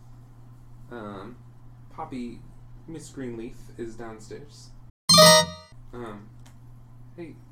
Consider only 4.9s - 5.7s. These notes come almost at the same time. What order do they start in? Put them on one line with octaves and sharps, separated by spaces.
C6 D6 D#5 B4 A#5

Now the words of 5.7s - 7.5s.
Um, hey,